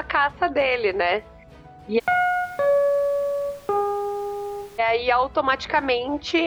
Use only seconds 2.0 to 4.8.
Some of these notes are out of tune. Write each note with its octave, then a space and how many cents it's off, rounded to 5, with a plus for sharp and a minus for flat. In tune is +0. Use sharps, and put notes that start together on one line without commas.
F#5 -45
C#5 +40
G#4 -35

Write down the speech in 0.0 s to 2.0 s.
caça dele, né? E